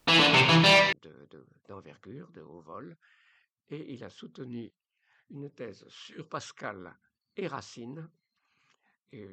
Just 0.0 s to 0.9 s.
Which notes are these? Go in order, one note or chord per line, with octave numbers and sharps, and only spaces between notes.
E3
D3
C3
E3
G3